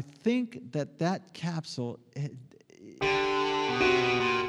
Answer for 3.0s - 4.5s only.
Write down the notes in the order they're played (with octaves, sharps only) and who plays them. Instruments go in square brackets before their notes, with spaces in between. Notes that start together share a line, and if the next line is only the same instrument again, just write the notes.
[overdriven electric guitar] D3 [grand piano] G4
[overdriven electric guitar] B2
[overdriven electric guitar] C3 [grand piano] F#4
[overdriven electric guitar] B2
A#2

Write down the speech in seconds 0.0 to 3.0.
think that that capsule eh,